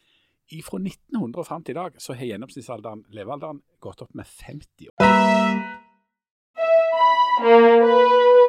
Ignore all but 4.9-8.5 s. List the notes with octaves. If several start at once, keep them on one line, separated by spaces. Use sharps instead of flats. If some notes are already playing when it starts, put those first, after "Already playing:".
G3 A#3 B4 E5 A#5
E5
B5
A#3
B4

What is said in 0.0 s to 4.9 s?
Fra 1900 og fram til i dag så har gjennomsnittsalderen, levealderen gått opp med 50